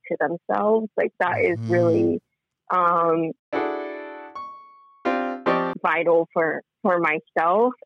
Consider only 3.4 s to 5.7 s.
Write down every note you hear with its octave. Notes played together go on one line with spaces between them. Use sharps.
D4 E4 F#4 G#4 A4 D5
C#6
C4 D4 F4 G4
F3 C4 G4 D5 D#5 C#6